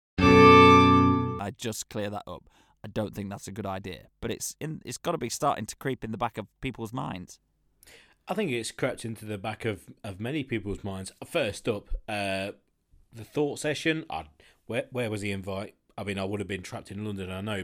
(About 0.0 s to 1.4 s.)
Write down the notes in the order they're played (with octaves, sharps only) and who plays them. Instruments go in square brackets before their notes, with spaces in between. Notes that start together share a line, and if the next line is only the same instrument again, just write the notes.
[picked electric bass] F#2 B2 [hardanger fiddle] A4 D6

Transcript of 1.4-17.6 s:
I just clear that up? I don't think that's a good idea. But it's in, it's got to be starting to creep in the back of people's minds. I think it's crept into the back of, of many people's minds. First up, uh, the thought session. I'd, where where was the invite? I mean, I would have been trapped in London, I know,